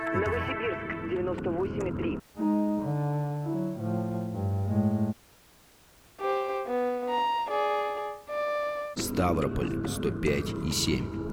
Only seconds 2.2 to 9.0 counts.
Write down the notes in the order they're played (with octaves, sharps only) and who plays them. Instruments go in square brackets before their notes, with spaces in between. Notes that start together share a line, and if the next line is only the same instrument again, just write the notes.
[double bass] G#3 D#4
D3
F#3 E4
A2 F3
G2
A2 G#3
[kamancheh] G4 C5
B3
A#5
G#4 D5
D5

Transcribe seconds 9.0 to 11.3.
Ставрополь 105,7.